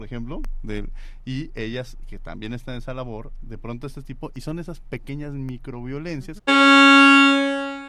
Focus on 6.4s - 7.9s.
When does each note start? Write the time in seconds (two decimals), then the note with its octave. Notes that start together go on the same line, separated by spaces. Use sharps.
6.48 C#4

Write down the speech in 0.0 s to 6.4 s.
ejemplo de, y ellas que también están en esa labor de pronto este tipo y son esas pequeñas microviolencias